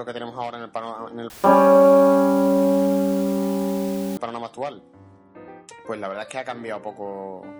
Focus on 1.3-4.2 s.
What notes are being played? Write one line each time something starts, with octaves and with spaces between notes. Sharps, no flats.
G3 C#4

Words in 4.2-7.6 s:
panorama actual, pues la verdad es que ha cambiado poco,